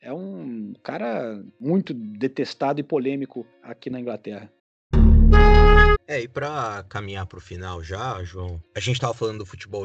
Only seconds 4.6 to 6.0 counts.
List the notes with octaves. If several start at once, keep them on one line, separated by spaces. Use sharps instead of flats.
D1 D#2
G#4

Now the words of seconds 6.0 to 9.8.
É, e para caminhar para o final já, João, a gente estava falando do Futebol